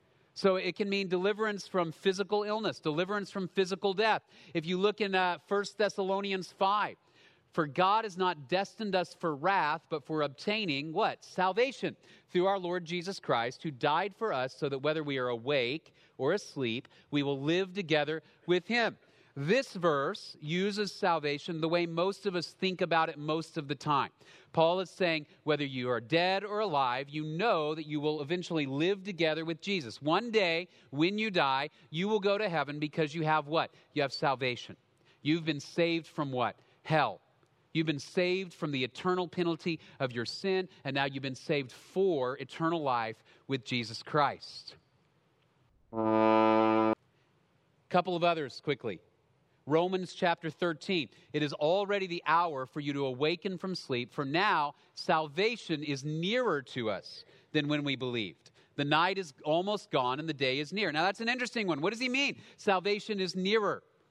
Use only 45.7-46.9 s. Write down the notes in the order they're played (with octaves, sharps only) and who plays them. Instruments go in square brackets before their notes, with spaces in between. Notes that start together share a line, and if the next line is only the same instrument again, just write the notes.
[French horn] A2